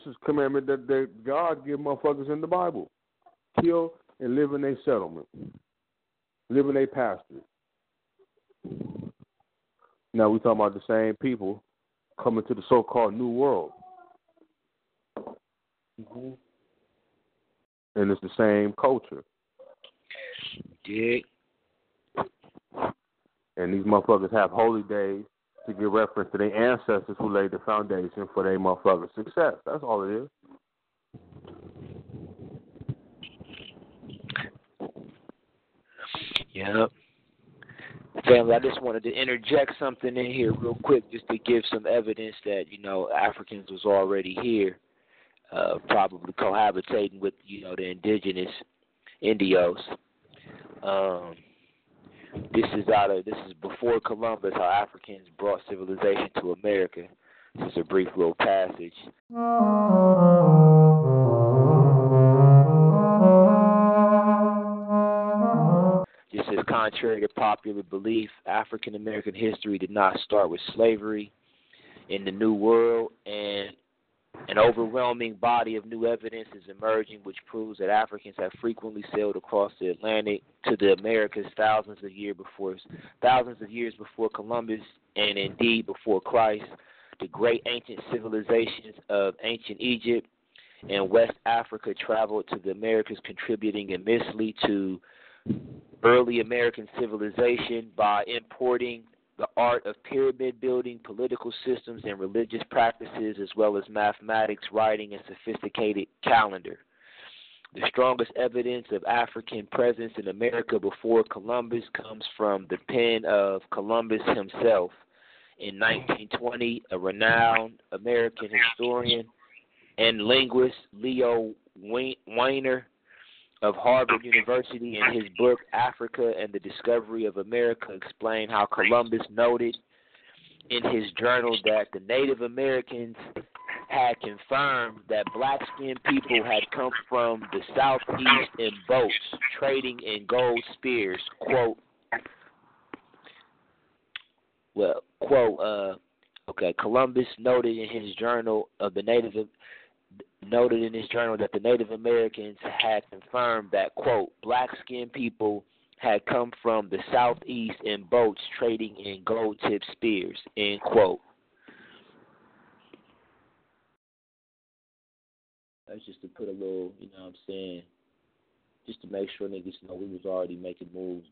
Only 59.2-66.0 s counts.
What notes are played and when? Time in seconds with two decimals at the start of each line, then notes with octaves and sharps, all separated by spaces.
59.32 A#3
59.60 G#3
59.88 F#3
60.16 F3
60.43 D#3
60.98 C3
61.26 A#2
61.53 C3
61.67 D#3
61.77 C3
61.81 C#3
61.95 C3
62.08 C3
62.36 C#3
62.64 D#3
62.91 G#3
63.19 F#3
63.46 G#3
64.85 G#3
65.40 A#3
65.55 D#3
65.68 F3
65.82 F#3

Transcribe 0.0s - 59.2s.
is commandment that, God give motherfuckers in the Bible. Kill and live in a settlement. Live in a pasture. Now we talking about the same people coming to the so-called New World, Mm-hmm. and it's the same culture. Dig. And these motherfuckers have holy days to give reference to their ancestors who laid the foundation for their motherfuckers' success. That's all it is. Yep. Family, I just wanted to interject something in here real quick just to give some evidence that, you know, Africans was already here, uh, probably cohabitating with, you know, the indigenous Indios. Um, this is out of this is before Columbus, how Africans brought civilization to America. This is a brief little passage.